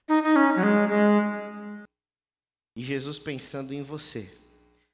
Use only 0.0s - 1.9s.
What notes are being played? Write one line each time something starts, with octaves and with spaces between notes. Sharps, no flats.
D#4
D#4
C#4
F#3
G#3
G#3